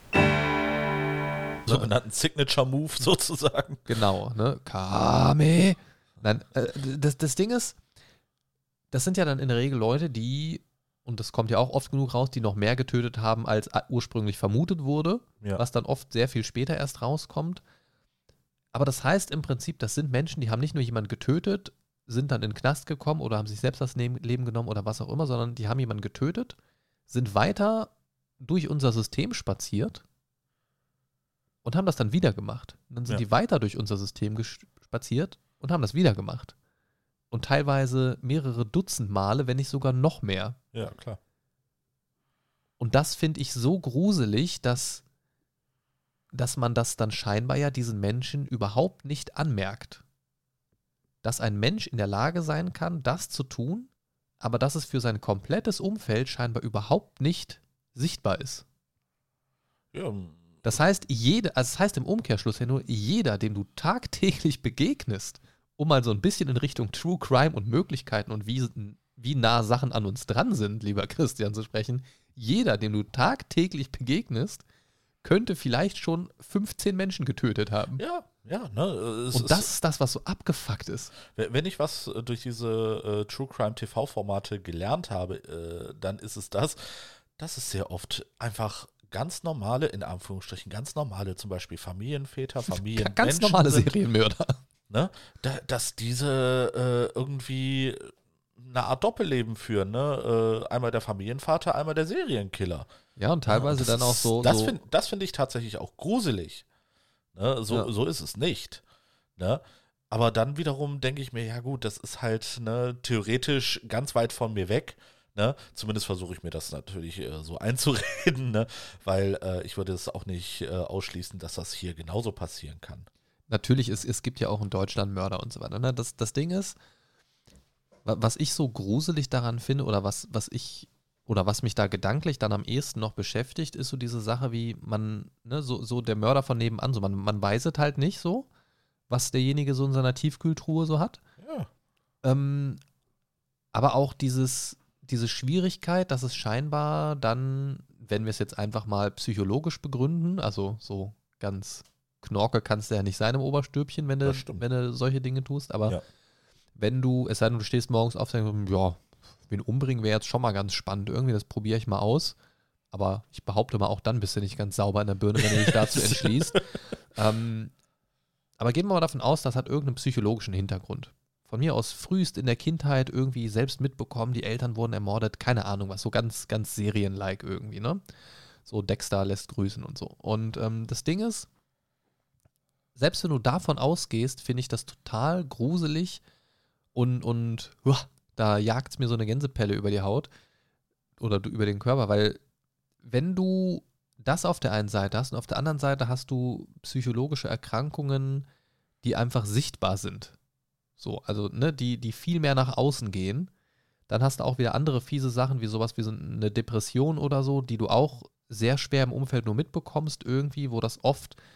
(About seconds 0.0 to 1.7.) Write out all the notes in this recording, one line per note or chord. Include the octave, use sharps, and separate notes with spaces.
D2 G3 E7